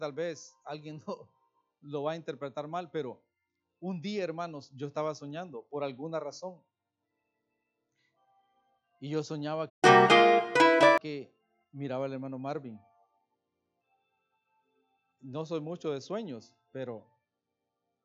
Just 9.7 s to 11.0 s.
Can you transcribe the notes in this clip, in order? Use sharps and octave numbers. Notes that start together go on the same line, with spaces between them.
C3 G3 A#3 F#4
G#3 A#3 F4
E4 B4
E4 D5